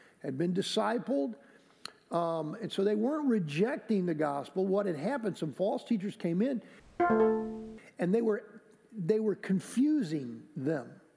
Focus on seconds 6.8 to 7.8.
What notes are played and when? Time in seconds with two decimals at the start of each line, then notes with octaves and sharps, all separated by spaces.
7.00 F4
7.10 A3
7.20 A4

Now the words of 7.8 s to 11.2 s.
and they were, they were confusing them